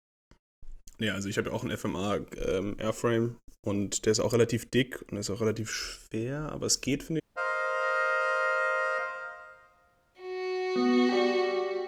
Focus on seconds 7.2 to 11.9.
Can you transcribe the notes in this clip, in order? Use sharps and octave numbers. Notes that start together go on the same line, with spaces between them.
A#4 C5 D#5 F5
F#4
B3
G4 D5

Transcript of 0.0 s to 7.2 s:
Ja, also ich habe ja auch einen FMA ähm, Airframe und der ist auch relativ dick und ist auch relativ schwer, aber es geht, finde